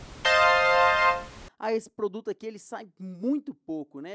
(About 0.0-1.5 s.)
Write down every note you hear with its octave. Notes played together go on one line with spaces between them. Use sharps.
C5 D#5 F5 A5 C6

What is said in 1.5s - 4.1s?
Ah, esse produto aqui ele sai muito pouco, né?